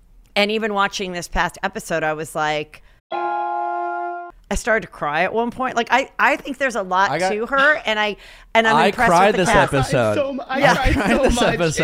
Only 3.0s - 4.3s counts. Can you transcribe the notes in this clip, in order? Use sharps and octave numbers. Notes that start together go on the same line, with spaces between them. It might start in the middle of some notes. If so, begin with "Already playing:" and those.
F4 E5 G5 G#5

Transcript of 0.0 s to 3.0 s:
and even watching this past episode, I was like,